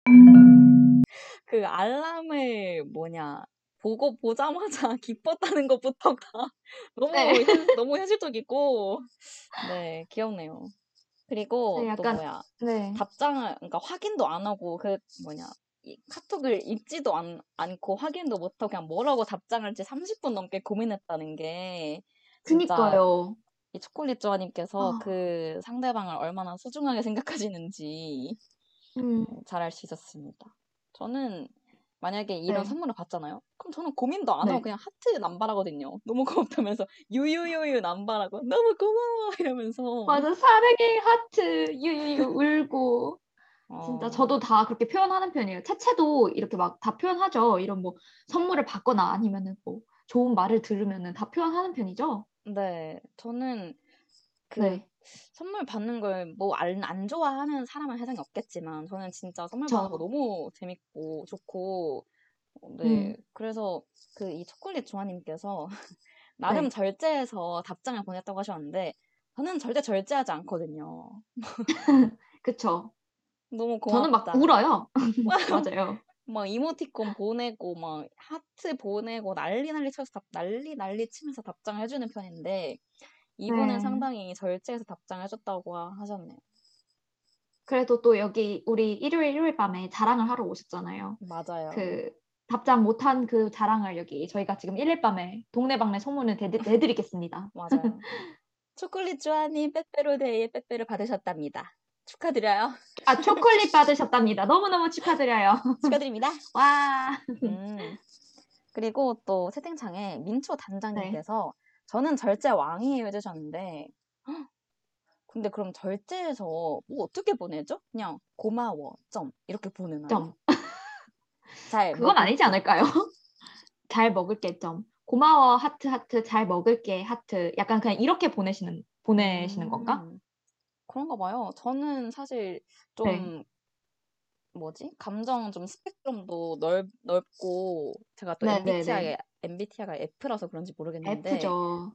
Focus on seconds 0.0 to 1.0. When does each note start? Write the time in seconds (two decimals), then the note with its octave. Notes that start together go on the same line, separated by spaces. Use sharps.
0.07 B3
0.14 F3
0.21 F#3
0.28 F3
0.35 D3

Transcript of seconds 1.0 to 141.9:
그 알람을 뭐냐 보고 보자마자 기뻤다는 것부터가 너무 네. 현, 너무 현실적이고 네 귀엽네요. 그리고 네, 또 약간- 뭐야 네. 답장을 그러니까 확인도 안 하고 그 뭐냐 이 카톡을 읽지도 않, 않고 확인도 못하고 그냥 뭐라고 답장 할지 30분 넘게 고민했다는 게 그니까요. 이 초콜릿 조아님께서 아. 그 상대방을 얼마나 소중하게 생각하시는지 음, 잘알 수 있었습니다. 저는 만약에 이런 네. 선물을 받잖아요? 그럼 저는 고민도 안 하고 네. 그냥 하트 남발하고든요. 너무 고맙다면서 유유유유 남발하고 너무 고마워 이러면서 맞아. 사랑해, 하트, 유유유, 울고. 진짜 어, 저도 다 그렇게 표현하는 편이에요. 채채도 이렇게 막 다 표현하죠. 이런 뭐 선물을 받거나 아니면은 뭐 좋은 말을 들으면은 다 표현하는 편이죠. 네, 저는 그 네. 선물 받는 걸뭐안 좋아하는 사람은 세상에 없겠지만 저는 진짜 선물 받는 거 저- 너무 재밌고 좋고 네. 음. 그래서 그 이 초콜릿 조아님께서 나름 네. 절제해서 답장을 보냈다고 하셨는데 저는 절대 절제하지 않거든요. 그쵸. 너무 저는 막 고맙다. 울어요. 맞아요. 막 이모티콘 보내고 막 하트 보내고 난리 난리 쳐서 답, 난리 난리 치면서 답장을 해주는 편인데 이분은 네. 상당히 절제해서 답장을 해줬다고 하셨네요. 그래도 또 여기 우리 일요일 일요일 밤에 자랑을 하러 오셨잖아요. 맞아요. 그 답장 못한 그 자랑을 여기 저희가 지금 일요일 밤에 동네방네 소문을 대, 내드리겠습니다. 맞아요. 초콜릿 조아님 빼빼로데이에 빼빼로 받으셨답니다. 축하드려요. 아 초콜릿 받으셨답니다. 너무너무 축하드려요. 축하드립니다. 와. 음. 그리고 또 채팅창에 민초 네. 단장님께서 저는 절제 왕이에요 해주셨는데 헉, 근데 그럼 절제해서 뭐 어떻게 보내죠? 그냥 고마워 점 이렇게 보내나요? 점. 잘 그건 먹- 아니지 않을까요? 잘 먹을게 점. 고마워 하트 하트 잘 먹을게 하트. 약간 그냥 이렇게 보내시는 보내시는 건가? 음, 그런가 봐요. 저는 사실 좀 네. 뭐지? 감정 좀 스펙트럼도 넓, 넓고 제가 또 네, MBTI, 네, MBTI가 F라서 그런지 모르겠는데 F죠.